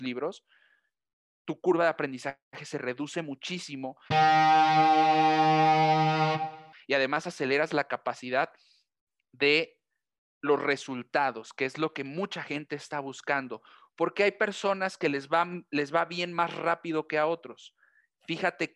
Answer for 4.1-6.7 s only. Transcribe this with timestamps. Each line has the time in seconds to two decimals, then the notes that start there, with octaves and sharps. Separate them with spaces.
4.11 D#3 G5